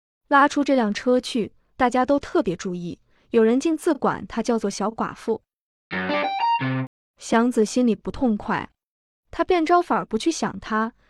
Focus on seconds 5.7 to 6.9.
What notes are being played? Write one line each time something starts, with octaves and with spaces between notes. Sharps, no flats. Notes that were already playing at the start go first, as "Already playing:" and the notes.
F#2
D4 G4
G5
A#5
C3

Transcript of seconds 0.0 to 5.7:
拉出这辆车去，大家都特别注意。有人竟自管她叫做小寡妇，